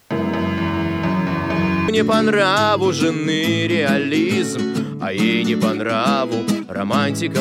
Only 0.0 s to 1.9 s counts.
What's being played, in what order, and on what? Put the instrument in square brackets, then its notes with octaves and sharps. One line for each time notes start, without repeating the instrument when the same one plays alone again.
[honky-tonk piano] F#2 [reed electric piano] C#3 G#3 B3 E4 A#4
[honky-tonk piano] F#2
E2
[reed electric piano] C#2 C#3 F#3 C#4 [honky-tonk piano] F#2
[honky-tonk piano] E2
F#2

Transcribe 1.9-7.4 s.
не по нраву жены реализм А ей не по нраву романтика